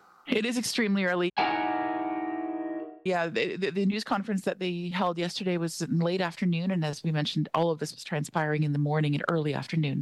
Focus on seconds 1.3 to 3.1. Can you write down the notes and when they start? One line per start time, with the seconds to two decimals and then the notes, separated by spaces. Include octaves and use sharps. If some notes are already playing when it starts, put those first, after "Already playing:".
1.38 D#4 E4 G4 A#4 F#5 G#5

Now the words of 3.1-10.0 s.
Yeah, the, the, the, news conference that they held yesterday was in late afternoon, and as we mentioned, all of this was transpiring in the morning and early afternoon.